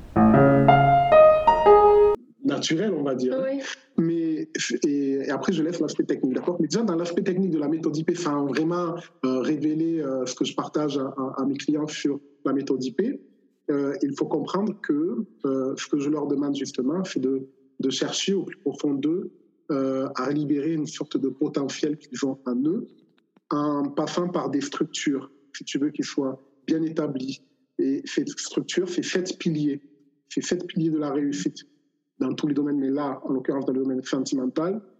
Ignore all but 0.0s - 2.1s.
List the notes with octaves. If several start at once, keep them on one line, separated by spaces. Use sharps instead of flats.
A1
C#3
F5
D#5
A#5
G#4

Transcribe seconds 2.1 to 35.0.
naturel, on va dire. Oui. Mais et, et après, je laisse l'aspect technique, d'accord? Mais déjà dans l'aspect technique de la méthode IP, sans vraiment révéler euh, ce que je partage à, à- à mes clients sur la méthode IP, il faut comprendre que ce que je leur demande justement, c'est de, de chercher au plus profond d'eux euh, à libérer une sorte de potentiel qu'ils ont en eux, en passant par des structures, si tu veux, qui soient bien établies. Et cette structure, c'est sept piliers. C'est sept piliers de la réussite dans tous les domaines, mais là, en l'occurrence, dans le domaine sentimental,